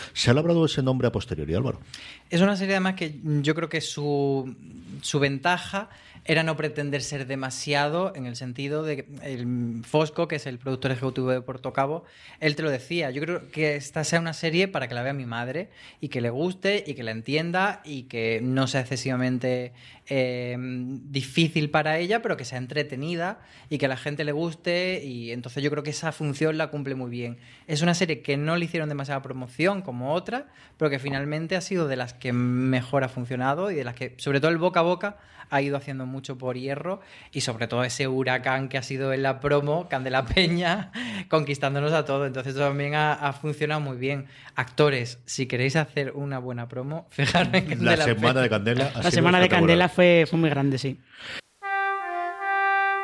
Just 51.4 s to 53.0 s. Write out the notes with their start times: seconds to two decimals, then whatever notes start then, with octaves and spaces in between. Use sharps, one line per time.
51.63 G4
52.02 F4
52.40 G4